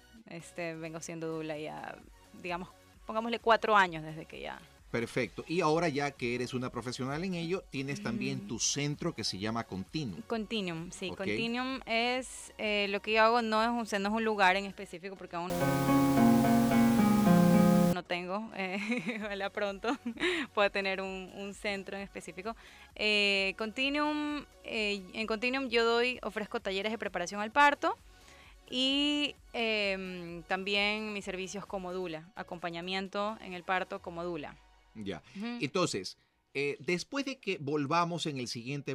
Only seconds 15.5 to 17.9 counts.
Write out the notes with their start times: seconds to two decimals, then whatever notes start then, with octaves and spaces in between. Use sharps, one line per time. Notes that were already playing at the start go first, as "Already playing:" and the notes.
Already playing: F2
15.60 C#3
15.88 C#4
16.17 A#2
16.44 A#2
16.71 A#2
16.98 G#3
17.26 F3
17.54 G#3